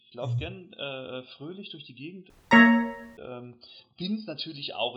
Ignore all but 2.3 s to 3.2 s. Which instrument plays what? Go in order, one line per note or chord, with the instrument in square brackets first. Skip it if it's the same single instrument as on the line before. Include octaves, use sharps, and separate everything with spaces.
[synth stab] A#3 C#5 E5 A#5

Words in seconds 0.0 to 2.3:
Ich laufe mhm. gern äh, fröhlich durch die Gegend.